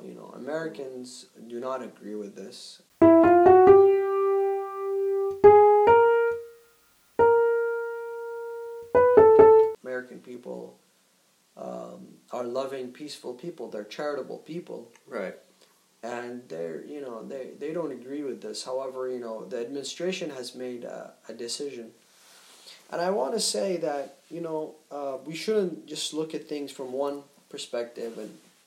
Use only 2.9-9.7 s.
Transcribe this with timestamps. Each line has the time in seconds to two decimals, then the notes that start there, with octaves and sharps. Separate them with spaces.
3.02 E4
3.24 F4
3.46 F#4
3.67 G4
5.44 G#4
5.87 A#4
7.19 A#4
8.95 B4
9.17 A4
9.39 A4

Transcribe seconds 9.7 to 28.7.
American people um, are loving, peaceful people. They're charitable people, right and they're you know they they don't agree with this. However, you know the administration has made a, a decision, and I want to say that you know uh, we shouldn't just look at things from one perspective and